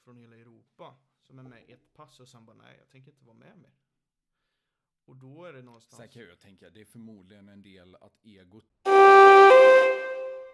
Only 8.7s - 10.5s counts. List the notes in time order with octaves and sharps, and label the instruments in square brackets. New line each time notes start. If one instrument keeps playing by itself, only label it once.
[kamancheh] G4
C5